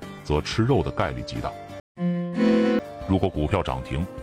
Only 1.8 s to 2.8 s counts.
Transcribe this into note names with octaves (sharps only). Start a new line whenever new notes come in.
F3
A3 B3 C4 E4 F#4 B4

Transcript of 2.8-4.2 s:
如果股票涨停，